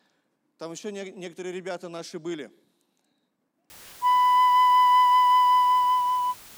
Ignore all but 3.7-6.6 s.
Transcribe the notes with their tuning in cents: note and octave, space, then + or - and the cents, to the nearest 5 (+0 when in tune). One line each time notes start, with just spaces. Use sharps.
B5 +15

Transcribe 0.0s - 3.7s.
там еще некоторые ребята наши были.